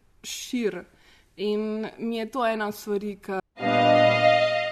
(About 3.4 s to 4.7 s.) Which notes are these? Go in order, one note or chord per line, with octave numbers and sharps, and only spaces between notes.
A#2 G3 B3 D4 D#5 F5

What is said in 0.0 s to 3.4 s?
širi. In mi je to ena od stvari,